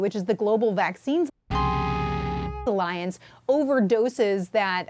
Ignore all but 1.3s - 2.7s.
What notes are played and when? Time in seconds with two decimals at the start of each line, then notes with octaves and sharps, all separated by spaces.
1.51 C2 F2 C#3 G4 G#4 C6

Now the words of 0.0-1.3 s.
which is the Global Vaccines